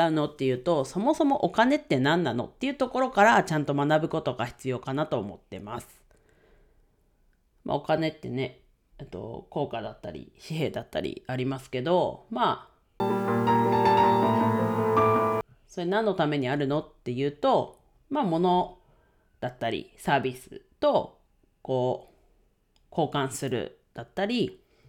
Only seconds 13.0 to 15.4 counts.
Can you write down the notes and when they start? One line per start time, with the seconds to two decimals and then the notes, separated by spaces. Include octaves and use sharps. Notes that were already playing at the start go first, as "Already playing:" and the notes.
Already playing: A#2 G3 A5
13.10 G3
13.28 A#2
13.47 A#2 A#5
13.65 G3
13.72 A5
13.84 G3 A5
13.97 A#5
14.03 A#2
14.22 A2
14.41 A2
14.59 F3
14.78 A3
14.97 A2 D6
15.16 A2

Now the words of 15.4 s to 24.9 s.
それ何のためにあるのっていうと、まあ、物だったり、サービスと、こう、交換するだったり、